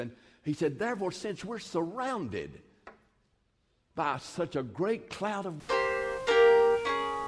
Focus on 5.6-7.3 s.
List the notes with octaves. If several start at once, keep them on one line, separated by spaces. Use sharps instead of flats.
A#3 D4 G4 C5
A#3 D4 G4 A#4
C#4 E4 G#4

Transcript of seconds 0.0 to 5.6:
And he said, therefore, since we're surrounded by such a great cloud of